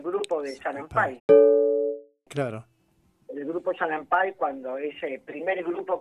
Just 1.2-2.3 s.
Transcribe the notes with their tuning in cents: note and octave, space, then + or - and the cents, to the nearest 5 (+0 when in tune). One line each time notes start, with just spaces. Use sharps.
D4 +0 A4 +0 C#5 +25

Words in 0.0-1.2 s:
grupo de San Ampay.